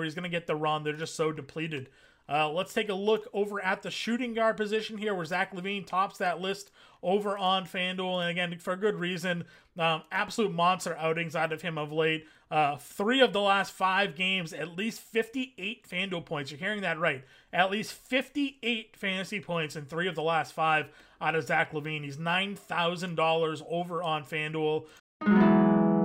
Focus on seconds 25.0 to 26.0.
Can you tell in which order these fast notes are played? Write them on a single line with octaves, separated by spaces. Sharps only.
D#4 G#3 F#3 B3 E3